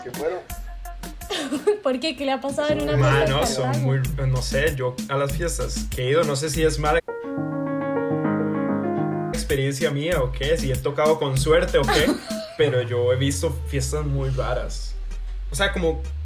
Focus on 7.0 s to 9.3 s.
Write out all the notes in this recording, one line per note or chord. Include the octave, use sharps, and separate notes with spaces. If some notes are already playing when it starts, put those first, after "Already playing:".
A#4
C#4
D#3
C#4
C#4
C#4
A#4
D#3
G#2
A#4
C#4
G#2
F4
D#3
F4